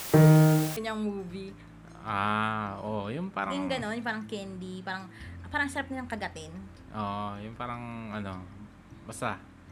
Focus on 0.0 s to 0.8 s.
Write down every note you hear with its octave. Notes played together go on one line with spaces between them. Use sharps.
D#3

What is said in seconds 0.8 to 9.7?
niyang movie. Ah, oh, yung parang... yung gano'n, yung parang candy, parang, parang sarap nilang kagatin. Oo, yung parang ano, basta